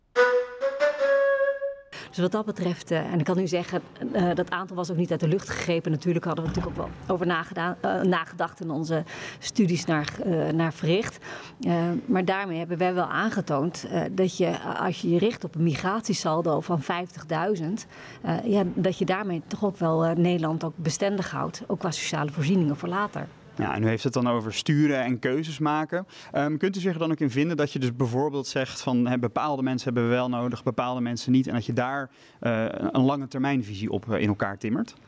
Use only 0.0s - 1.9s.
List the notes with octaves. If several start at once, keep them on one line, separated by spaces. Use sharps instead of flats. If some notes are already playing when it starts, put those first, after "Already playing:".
B4
C#5
D5
C#5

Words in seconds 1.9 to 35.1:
Dus wat dat betreft, eh, en ik kan nu zeggen, eh, dat aantal was ook niet uit de lucht gegrepen. Natuurlijk hadden we natuurlijk ook wel over nagedaan, eh, nagedacht en onze studies naar, eh, naar verricht. Eh, maar daarmee hebben wij wel aangetoond eh, dat je, eh, als je je richt op een migratiesaldo van 50.000, eh, ja, dat je daarmee toch ook wel eh, Nederland ook bestendig houdt. Ook qua sociale voorzieningen voor later. Ja, en u heeft het dan over sturen en keuzes maken. Ehm, kunt u zich er dan ook in vinden dat je dus bijvoorbeeld zegt van bepaalde mensen hebben we wel nodig, bepaalde mensen niet. En dat je daar eh, een lange termijnvisie op eh, in elkaar timmert?